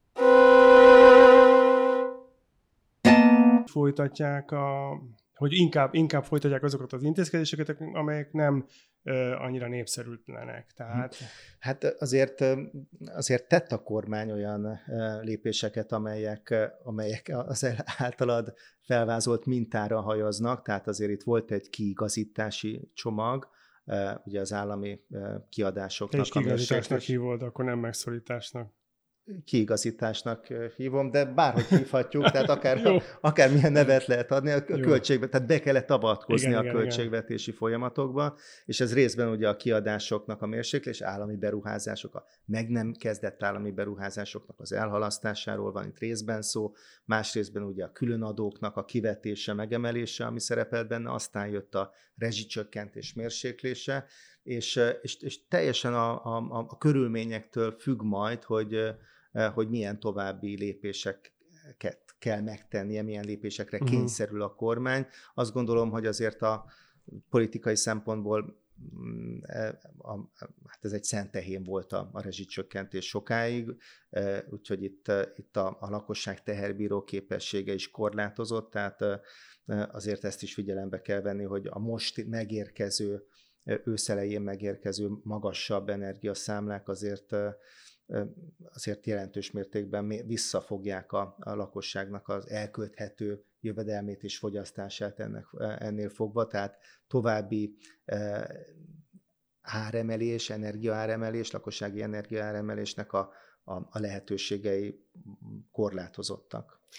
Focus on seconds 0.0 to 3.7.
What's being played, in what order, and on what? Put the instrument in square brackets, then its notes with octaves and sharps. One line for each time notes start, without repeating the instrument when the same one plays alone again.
[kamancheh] C4 B4
[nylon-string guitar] A#3 B3 D#5 F5 A5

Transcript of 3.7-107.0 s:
folytatják a hogy inkább, inkább folytatják azokat az intézkedéseket, amelyek nem annyira népszerűtlenek. Tehát... Hát azért, azért tett a kormány olyan lépéseket, amelyek, amelyek az általad felvázolt mintára hajaznak, tehát azért itt volt egy kiigazítási csomag, ugye az állami kiadásoknak. Te is kiigazításnak hívod, akkor nem megszorításnak kiigazításnak hívom, de bárhogy hívhatjuk, tehát akár, akár milyen nevet lehet adni, a költségbe, tehát be kellett avatkozni igen, a költségvetési igen. folyamatokba, és ez részben ugye a kiadásoknak a mérséklés, állami beruházások, a meg nem kezdett állami beruházásoknak az elhalasztásáról van itt részben szó, más részben ugye a különadóknak a kivetése, megemelése, ami szerepelt benne, aztán jött a rezsicsökkentés mérséklése, és, és, és teljesen a, a, a körülményektől függ majd, hogy hogy milyen további lépéseket kell megtennie, milyen lépésekre uh-huh. kényszerül a kormány. Azt gondolom, hogy azért a politikai szempontból mm, e, hát ez egy szentehén volt a, a rezsicsökkentés sokáig, úgyhogy itt, itt a, a lakosság teherbíró képessége is korlátozott, tehát azért ezt is figyelembe kell venni, hogy a most megérkező, őszelején megérkező magasabb energiaszámlák azért azért jelentős mértékben visszafogják a, a lakosságnak az elkölthető jövedelmét és fogyasztását ennek, ennél fogva, tehát további áremelés, energiaáremelés, lakossági energiaáremelésnek a, a, a lehetőségei korlátozottak.